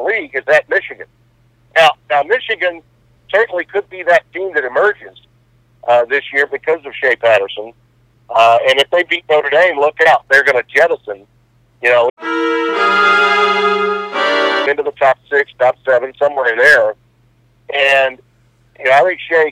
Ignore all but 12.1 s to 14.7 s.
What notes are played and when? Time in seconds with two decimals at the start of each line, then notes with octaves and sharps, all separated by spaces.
12.20 E4 A#4
12.73 G3 G#4 F5
14.13 D4 E4 G4 A#4 C#5 D5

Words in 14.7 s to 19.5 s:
into the top six, top seven, somewhere there. And, you know, I think Shea